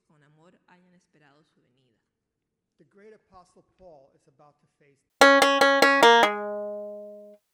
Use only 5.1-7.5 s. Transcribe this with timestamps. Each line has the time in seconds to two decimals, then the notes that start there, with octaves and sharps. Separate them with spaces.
5.21 C#4
5.42 C#4
5.61 C#4
5.82 C#4
6.03 A#3
6.23 G#3